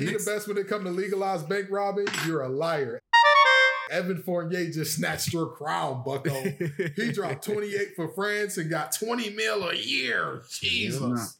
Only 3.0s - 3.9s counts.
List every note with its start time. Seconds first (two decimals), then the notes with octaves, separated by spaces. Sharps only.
3.13 A#5
3.24 D5
3.35 C#6
3.45 C5